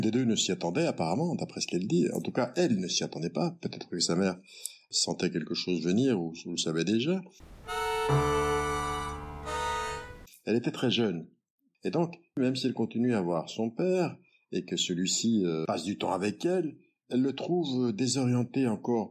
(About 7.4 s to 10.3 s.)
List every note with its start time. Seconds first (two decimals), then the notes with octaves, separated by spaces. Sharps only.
7.69 A4 A#4 F#5 E6
8.09 D2 F#5 B5 D6
9.46 D#4 A4 B4 D#5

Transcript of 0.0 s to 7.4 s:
des deux ne s'y attendait apparemment, d'après ce qu'elle dit. En tout cas, elle ne s'y attendait pas. Peut-être que sa mère sentait quelque chose venir, ou vous le savez déjà,